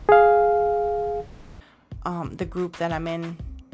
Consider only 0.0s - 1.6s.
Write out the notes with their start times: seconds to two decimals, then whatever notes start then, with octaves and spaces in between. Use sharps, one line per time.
0.09 G#4 F5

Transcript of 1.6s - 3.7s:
Um, the group that i'm in